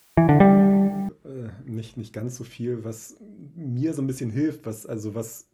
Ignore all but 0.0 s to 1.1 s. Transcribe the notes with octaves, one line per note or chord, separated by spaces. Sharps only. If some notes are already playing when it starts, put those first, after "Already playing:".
E3
D3
G3